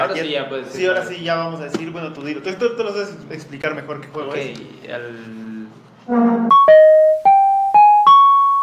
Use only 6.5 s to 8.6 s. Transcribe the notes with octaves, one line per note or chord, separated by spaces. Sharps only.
C#6
D#5
G5
G#5
C#6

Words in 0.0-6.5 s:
Ahora sí ya puedes Sí, decir. ahora sí ya vamos a decir, bueno, tú dilo. Tú, tú, tú lo sabes explicar mejor qué juego Ok, es. el,